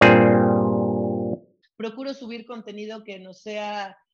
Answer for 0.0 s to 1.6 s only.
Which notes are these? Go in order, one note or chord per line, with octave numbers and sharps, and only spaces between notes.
G2 A#2 G3 C4 G#4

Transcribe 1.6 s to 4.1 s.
Procuro subir contenido que no sea